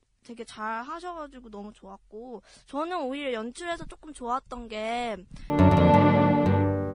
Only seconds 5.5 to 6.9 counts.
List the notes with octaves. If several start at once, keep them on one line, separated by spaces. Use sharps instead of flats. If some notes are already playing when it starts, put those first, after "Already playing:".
Already playing: D3 F#3 A#3 D4
F#2
F#2
F2
G#2
G2